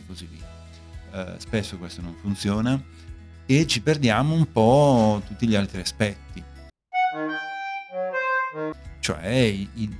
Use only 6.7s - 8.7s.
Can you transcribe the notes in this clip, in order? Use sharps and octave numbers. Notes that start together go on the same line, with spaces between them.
F#5
D#3
G5
F#3
C5
D#3